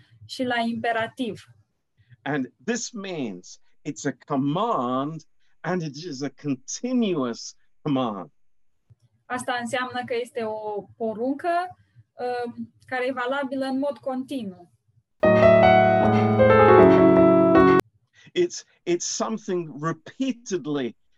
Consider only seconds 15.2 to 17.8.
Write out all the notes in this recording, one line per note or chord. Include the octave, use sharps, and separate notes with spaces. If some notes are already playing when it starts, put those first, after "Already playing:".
A2 F#3 D#5
E5
F#5
A2 G#3
C5
A4
G#4
F#4
C#3 F#3 E4
E4
E4
C#3 F#3 F#4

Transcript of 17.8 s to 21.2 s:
It's it's something repeatedly